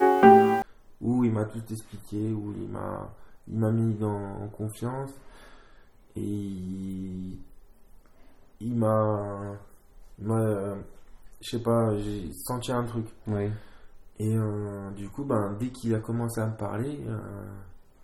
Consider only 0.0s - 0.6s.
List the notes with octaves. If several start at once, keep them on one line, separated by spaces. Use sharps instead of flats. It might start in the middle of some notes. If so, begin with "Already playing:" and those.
Already playing: C#4 F#4 G#4
A2 G4